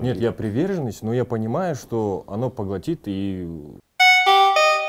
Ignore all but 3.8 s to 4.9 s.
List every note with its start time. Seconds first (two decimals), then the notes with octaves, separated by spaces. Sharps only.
4.00 F#5
4.26 G4
4.56 D#5